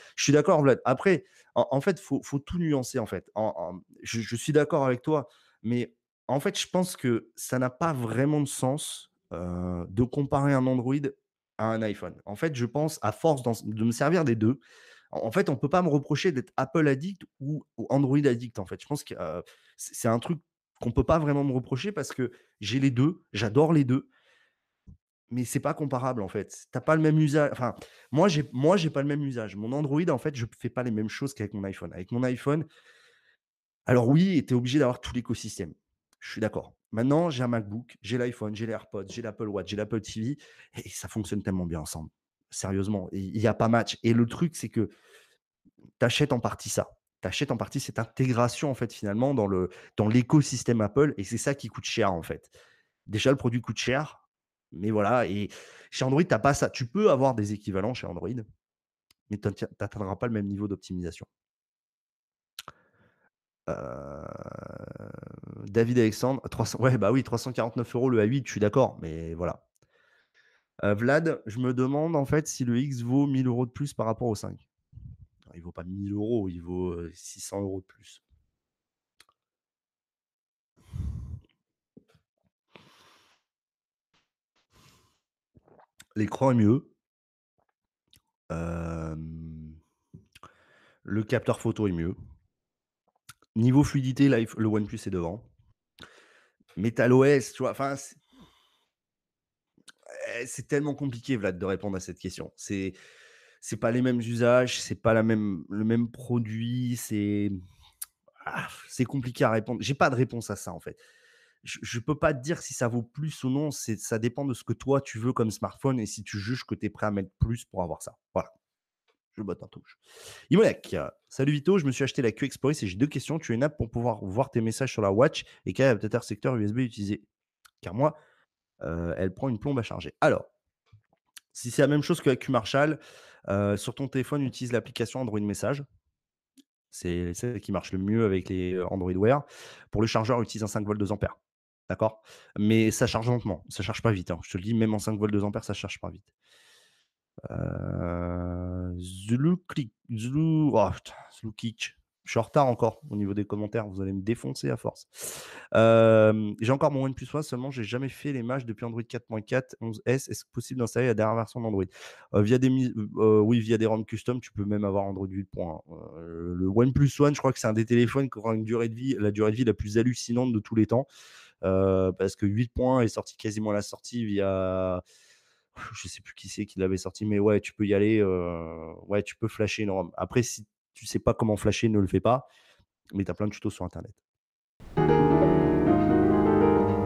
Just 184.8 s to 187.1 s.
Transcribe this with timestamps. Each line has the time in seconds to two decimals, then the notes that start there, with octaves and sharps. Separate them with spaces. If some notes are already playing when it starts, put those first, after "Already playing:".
184.97 D#2 F#4 G#4
185.09 G#4 A#4
185.19 D3
185.30 D4 E4
185.42 F#3
185.64 D#2
185.86 G#2 D#4 F4
186.09 D#3 F#4
186.22 G4
186.31 G#3 G#4
186.46 G4 A4
186.54 G#2
186.60 G#4 A#4
186.76 G2